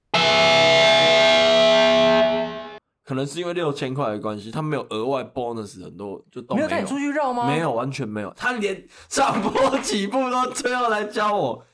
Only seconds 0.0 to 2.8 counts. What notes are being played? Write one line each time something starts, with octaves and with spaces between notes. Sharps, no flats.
G#4 E5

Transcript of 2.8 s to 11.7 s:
可能是因为六千块的关系，他没有额外 bonus 很多，就都没有。带你出去绕吗？没有，完全没有。他连上坡起步都最后来教我。